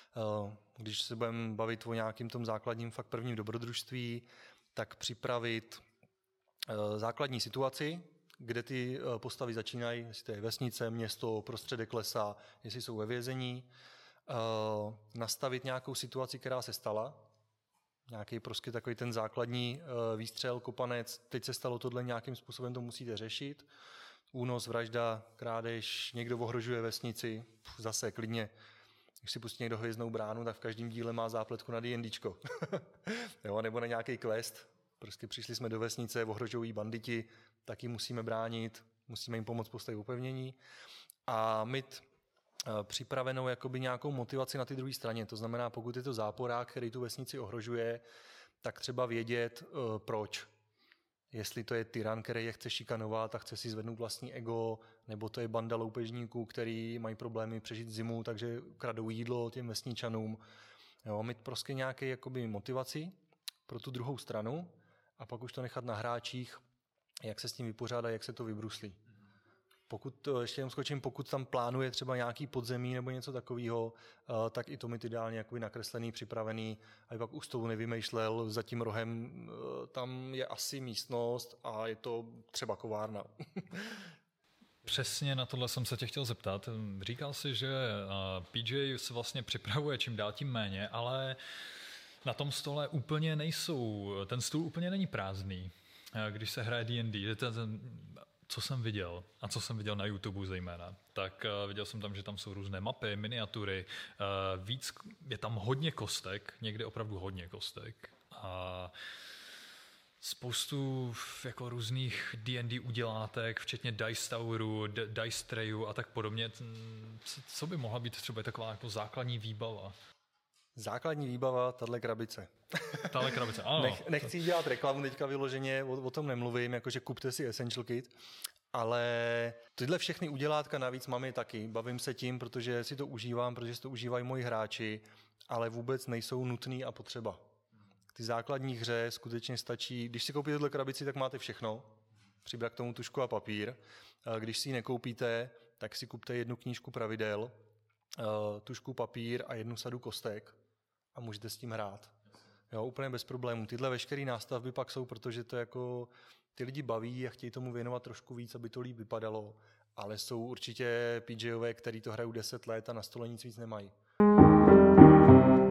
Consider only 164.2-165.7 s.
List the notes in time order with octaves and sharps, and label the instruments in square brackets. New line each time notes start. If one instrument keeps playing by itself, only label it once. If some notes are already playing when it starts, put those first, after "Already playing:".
Already playing: [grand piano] G#3
[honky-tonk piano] D#2 D#3
[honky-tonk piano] F1 [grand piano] G3
[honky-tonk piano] D#2 D#3
C3